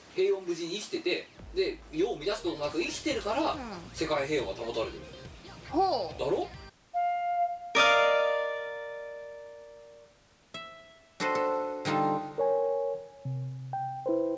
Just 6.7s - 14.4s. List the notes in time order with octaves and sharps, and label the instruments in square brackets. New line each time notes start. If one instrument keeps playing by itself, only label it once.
[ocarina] F5
[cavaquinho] A#4 D5 D#5 F5
[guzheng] E5
D4 F#4 A4 B4 C5 D#5
A4
D3 G3 D#4 F4 A4
[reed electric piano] A#4 C#5 G#5
C3
G5
E4 B4 C5